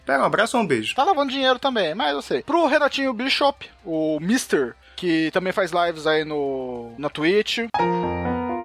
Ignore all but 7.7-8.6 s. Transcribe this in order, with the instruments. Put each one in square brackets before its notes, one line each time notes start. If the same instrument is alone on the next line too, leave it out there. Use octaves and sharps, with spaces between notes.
[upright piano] G#5
[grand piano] F3 [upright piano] A#4 A#5
[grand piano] F2
B3
F4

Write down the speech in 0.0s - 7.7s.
Pega um abraço ou um beijo? Tá lavando dinheiro também, mas eu sei. Pro Renatinho Bishop, o Mister, que também faz lives aí no na Twitch.